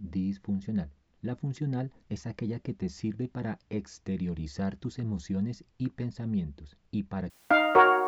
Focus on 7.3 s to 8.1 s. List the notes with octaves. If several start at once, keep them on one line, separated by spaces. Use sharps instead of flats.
D#4 F5
F#4 A#4 C#5